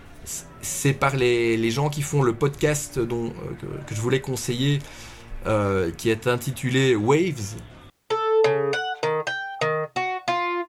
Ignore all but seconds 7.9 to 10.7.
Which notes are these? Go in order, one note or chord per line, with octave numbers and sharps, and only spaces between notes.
A4
C#3
F#5
D#3
G5
D#3
F#4
F4